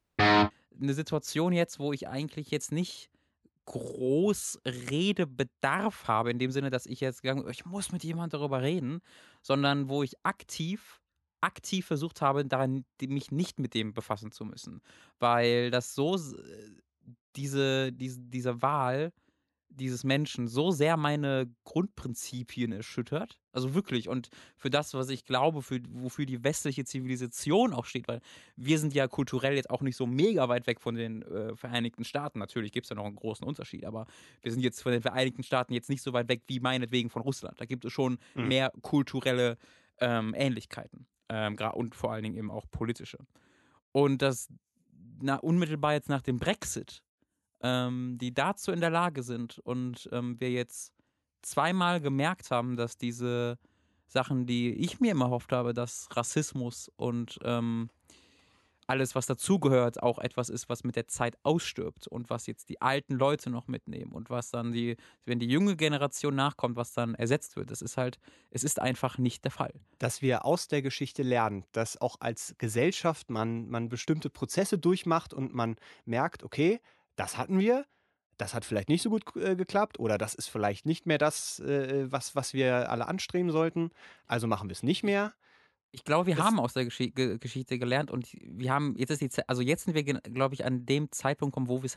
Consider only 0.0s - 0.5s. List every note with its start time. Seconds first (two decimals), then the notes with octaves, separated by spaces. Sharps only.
0.20 G#2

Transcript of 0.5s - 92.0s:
eine Situation jetzt, wo ich eigentlich jetzt nicht groß Redebedarf habe, in dem Sinne, dass ich jetzt gegangen, ich muss mit jemandem darüber reden, sondern wo ich aktiv aktiv versucht habe, daran mich nicht mit dem befassen zu müssen, weil das so diese diese diese Wahl dieses Menschen so sehr meine Grundprinzipien erschüttert. Also wirklich. Und für das, was ich glaube, für, wofür die westliche Zivilisation auch steht, weil wir sind ja kulturell jetzt auch nicht so mega weit weg von den äh, Vereinigten Staaten. Natürlich gibt es ja noch einen großen Unterschied, aber wir sind jetzt von den Vereinigten Staaten jetzt nicht so weit weg wie meinetwegen von Russland. Da gibt es schon mhm. mehr kulturelle ähm, Ähnlichkeiten. Ähm, und vor allen Dingen eben auch politische. Und das na, unmittelbar jetzt nach dem Brexit ähm, die dazu in der Lage sind und ähm, wir jetzt zweimal gemerkt haben, dass diese Sachen, die ich mir immer erhofft habe, dass Rassismus und ähm, alles, was dazugehört, auch etwas ist, was mit der Zeit ausstirbt und was jetzt die alten Leute noch mitnehmen und was dann die, wenn die junge Generation nachkommt, was dann ersetzt wird. Das ist halt, es ist einfach nicht der Fall. Dass wir aus der Geschichte lernen, dass auch als Gesellschaft man, man bestimmte Prozesse durchmacht und man merkt, okay, das hatten wir, das hat vielleicht nicht so gut äh, geklappt oder das ist vielleicht nicht mehr das, äh, was, was wir alle anstreben sollten. Also machen wir es nicht mehr. Ich glaube, wir das haben aus der Gesch Geschichte gelernt und wir haben, jetzt ist die Zeit, also jetzt sind wir, glaube ich, an dem Zeitpunkt gekommen, wo wir es